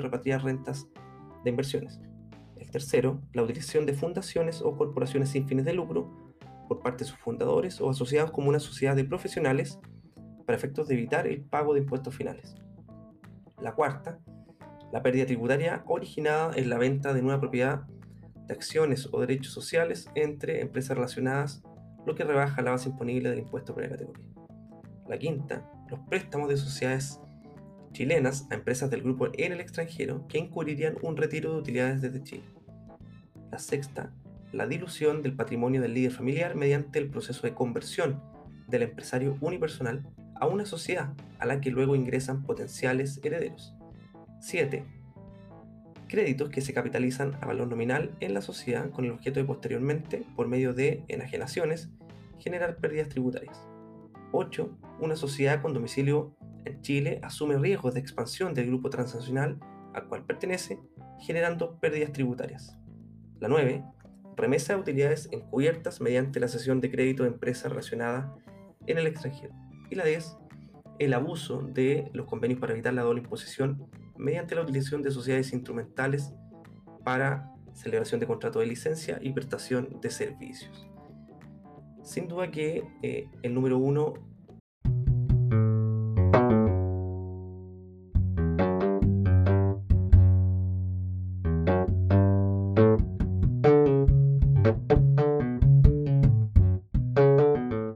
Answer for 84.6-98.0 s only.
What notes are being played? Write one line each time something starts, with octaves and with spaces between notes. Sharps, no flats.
B2
B2
B2
A2
F#2
B2
A2
F#2
F#2
E2
F#2
G2
G2
F#2
G2
F#2
F#2
E2
F#2
F#2
G2
A2
F#2
F#2
B2
D3
C#3
C#3
C#3
G2
A2
B2
D3
C#3
D3
B2
C#3
D3
C#3
A2
F#2
B2
C#3
D3
B2
A2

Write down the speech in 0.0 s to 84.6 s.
repatriar rentas de inversiones. El tercero, la utilización de fundaciones o corporaciones sin fines de lucro por parte de sus fundadores o asociados como una sociedad de profesionales para efectos de evitar el pago de impuestos finales. La cuarta, la pérdida tributaria originada en la venta de nueva propiedad de acciones o derechos sociales entre empresas relacionadas, lo que rebaja la base imponible del impuesto por la categoría. La quinta, los préstamos de sociedades chilenas a empresas del grupo en el extranjero que incurrirían un retiro de utilidades desde Chile. La sexta, la dilución del patrimonio del líder familiar mediante el proceso de conversión del empresario unipersonal a una sociedad a la que luego ingresan potenciales herederos. 7. Créditos que se capitalizan a valor nominal en la sociedad con el objeto de posteriormente, por medio de enajenaciones, generar pérdidas tributarias. 8. Una sociedad con domicilio en Chile asume riesgos de expansión del grupo transnacional al cual pertenece, generando pérdidas tributarias. La 9 remesa de utilidades encubiertas mediante la cesión de crédito de empresa relacionada en el extranjero. Y la 10, el abuso de los convenios para evitar la doble imposición mediante la utilización de sociedades instrumentales para celebración de contrato de licencia y prestación de servicios. Sin duda que eh, el número 1